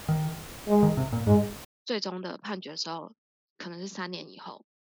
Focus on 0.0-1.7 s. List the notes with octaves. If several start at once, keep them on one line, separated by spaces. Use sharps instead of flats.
D#3
G#3
D#3
C3
A#2
G#2 G#3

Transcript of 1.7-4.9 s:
最终的判决的时候，可能是三年以后。